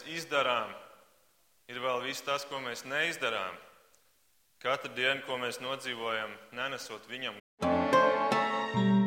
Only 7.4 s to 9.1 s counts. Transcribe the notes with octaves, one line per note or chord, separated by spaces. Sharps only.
F2 A3 C#4 D4
C5
A3 A#5
B2 G3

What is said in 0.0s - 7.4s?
izdarām, ir vēl viss tas, ko mēs neizdarām. Katru dienu, ko mēs nodzīvojam, nenesot viņam